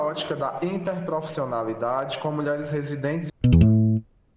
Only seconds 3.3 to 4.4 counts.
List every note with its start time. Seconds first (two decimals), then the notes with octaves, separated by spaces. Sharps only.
3.44 B2
3.52 E2
3.61 A2